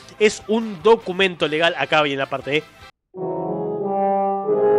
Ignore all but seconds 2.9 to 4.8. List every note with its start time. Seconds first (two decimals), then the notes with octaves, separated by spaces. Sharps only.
3.14 F2 C#3 E3 F#3 F#4
3.47 G#3 G#4
3.80 G3 G4
4.45 C3 D#3 G#3 G#4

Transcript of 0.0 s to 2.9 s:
es un documento legal, acá viene la parte E,